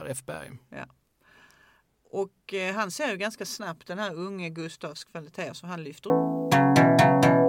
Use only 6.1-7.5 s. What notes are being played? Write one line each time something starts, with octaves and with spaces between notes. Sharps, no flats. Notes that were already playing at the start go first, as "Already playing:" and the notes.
Already playing: E3 A3 B3 C#4
C#3 F#3
B2 E3
C#3 F#3
B2 E3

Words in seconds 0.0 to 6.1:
RF Berg. Ja. Och eh, han ser ju ganska snabbt den här unge Gustavs kvaliteter så han lyfter